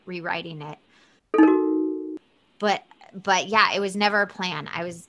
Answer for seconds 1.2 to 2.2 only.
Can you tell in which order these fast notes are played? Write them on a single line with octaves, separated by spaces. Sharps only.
A4 D#4 A#4 F#4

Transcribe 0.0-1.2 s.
rewriting it